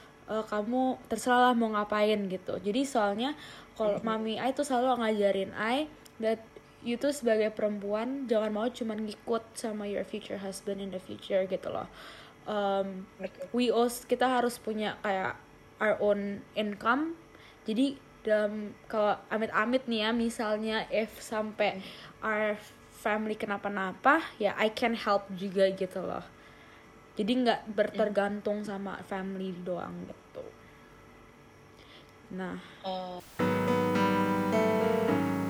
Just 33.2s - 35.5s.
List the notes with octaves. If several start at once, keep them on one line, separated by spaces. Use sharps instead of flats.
G#2 D#3 F#3 B3
B3
G3
A3
A#3
G#2 D#3 F#3 C#4